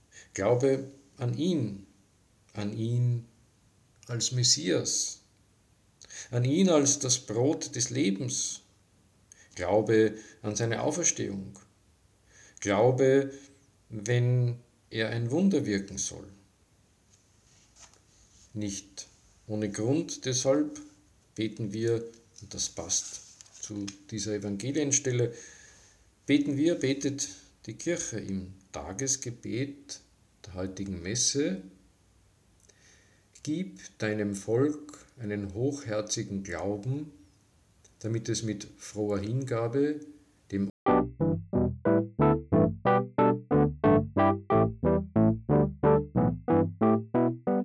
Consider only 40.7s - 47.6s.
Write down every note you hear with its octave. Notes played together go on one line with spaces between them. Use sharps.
B1 B2 B3 D4 G4
G1 G2 E3
E2 B2 G3
A2 G3 E4 B4
D2 D3 B3 E4 A4
A1 G2 E3 A3
B2 G3 B3 G4 B4
B2 G3 D4 A4
D2 D3 B3
A1 G2 D3 A3
G2 G3 E4 G4
A1 A2 A3 G4
E2 E3 G3
A1 A2 A3
D2 D3 G3
D2 D3 G3 D4 A4
B1 A2 E3 B3
G2 E3 B3
A2 A3 G4
B2 B3 E4
G3 B3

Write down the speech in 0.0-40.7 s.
Glaube an ihn, an ihn als Messias, an ihn als das Brot des Lebens. Glaube an seine Auferstehung. Glaube, wenn er ein Wunder wirken soll. nicht ohne Grund. Deshalb beten wir, und das passt zu dieser Evangelienstelle, beten wir, betet die Kirche im Tagesgebet der heutigen Messe. Gib deinem Volk einen hochherzigen Glauben, damit es mit froher Hingabe dem